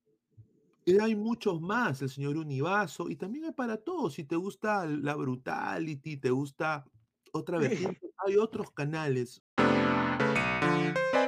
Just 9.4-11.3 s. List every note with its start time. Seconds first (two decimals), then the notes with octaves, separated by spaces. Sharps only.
9.58 F2 C3 A3 B3 D4
10.20 C#3 A3 B4
10.35 B1 C#7 D#7
10.62 D3 F3
10.96 C5
11.13 C4 B4 C5 D5 D#5 G#5